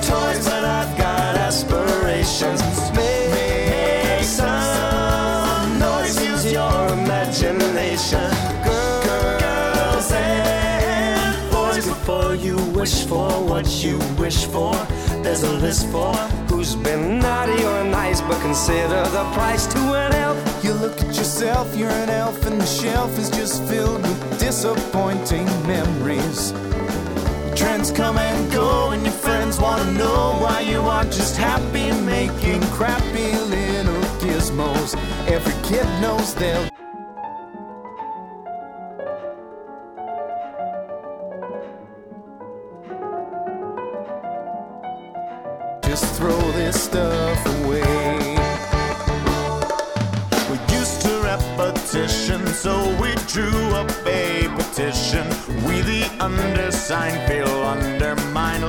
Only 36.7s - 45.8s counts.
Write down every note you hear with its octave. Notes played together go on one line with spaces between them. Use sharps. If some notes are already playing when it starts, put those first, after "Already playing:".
Already playing: D4 G#5
F4
G#3
B4
G#5
D4 A5
F4
G#3
B4
A3 B5
C#4 A5
F#3
G#4
A3 F5
C#4
F#3
G#4
C#5
C#4 D5
F4 D5
A3
G#4
C#4
F4
A3 F#5
G#4 F5
D5
A3 F5
C#4
D5
F#3 F5
F#3 D5
A3 D5
C#4 D5
F#3 D5
F#3 C#5
B4
G#3 C#5
C#4
A2
G#4
G#3
C#4
A2 B4
G#4
F3
G#3 F#4
A2 G#4
F4
D4 F#4
F3 F4
G#3 F#4
A2 G#4
D4 B4
G#3 D5
B3 D5
F3 F5
D4 D5
F5
G#3
B3
F3 F#5
D4
F3 F5
B3
C#3 D5
F4 F5